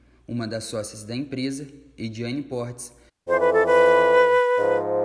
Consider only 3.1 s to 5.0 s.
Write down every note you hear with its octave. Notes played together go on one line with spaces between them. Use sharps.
F2 E3 C5
B4
A4
B4
G#2 F3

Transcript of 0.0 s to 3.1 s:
Uma das sócias da empresa, Ediane Portes,